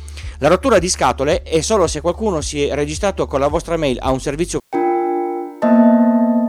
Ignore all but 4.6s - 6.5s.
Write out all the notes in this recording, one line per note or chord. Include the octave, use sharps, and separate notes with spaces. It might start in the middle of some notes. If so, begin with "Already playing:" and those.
D4 F4 A#4 G5
A#3 B3 C5 D#5 E5 A5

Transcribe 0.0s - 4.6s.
La rottura di scatole è solo se qualcuno si è registrato con la vostra mail a un servizio